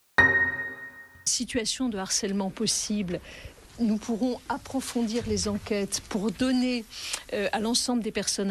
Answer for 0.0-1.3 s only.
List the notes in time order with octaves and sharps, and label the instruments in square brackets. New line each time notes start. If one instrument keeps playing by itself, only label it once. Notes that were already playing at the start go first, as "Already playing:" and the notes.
[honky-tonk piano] A#6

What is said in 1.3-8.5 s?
situations de harcèlement possibles nous pourrons approfondir les enquêtes pour donner euh, à l'ensemble des personnes